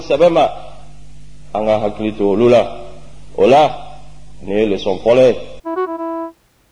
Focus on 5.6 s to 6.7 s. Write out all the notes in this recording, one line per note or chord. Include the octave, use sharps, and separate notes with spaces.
E4
F#4
E4
E4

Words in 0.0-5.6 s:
sɛbɛ ma an ka hakili to olu la ye leçon fɔlɔ ye